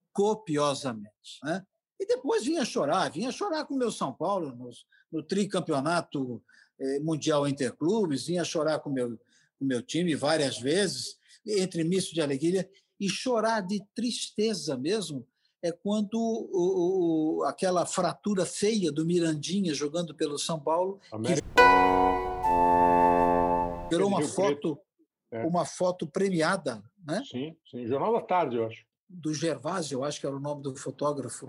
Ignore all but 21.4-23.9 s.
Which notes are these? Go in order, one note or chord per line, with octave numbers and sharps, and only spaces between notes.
F#2 B4 F#5
F2 A5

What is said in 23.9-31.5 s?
virou uma foto, é. uma foto premiada, né? Sim, sim, Jornal da Tarde, eu acho do Gervásio, eu acho que era o nome do fotógrafo.